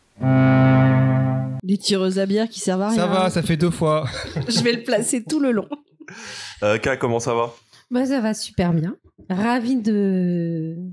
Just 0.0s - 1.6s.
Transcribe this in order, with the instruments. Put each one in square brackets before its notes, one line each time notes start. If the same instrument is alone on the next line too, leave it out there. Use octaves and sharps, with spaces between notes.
[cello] G#2 C3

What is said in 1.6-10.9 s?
des tireuses à bière qui servent à rien. Ça va, ça fait deux fois. Je vais le placer tout le long. Euh, K, comment ça va? Bah, ça va super bien. Ravi de,